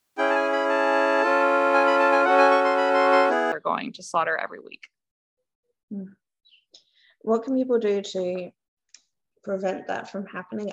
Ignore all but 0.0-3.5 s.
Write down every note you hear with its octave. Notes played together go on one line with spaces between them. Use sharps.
C#4 E4 G#4 G5
A5
G#5
B5
A5
C#4 F4 A4
G#5
B5
A5
G#5
C#4 F#4 A4 F#5
G#5
C#6
C6
B5
C6
C6
B3 E4 G#4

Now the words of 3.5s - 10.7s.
are going to slaughter every week. what can people do to prevent that from happening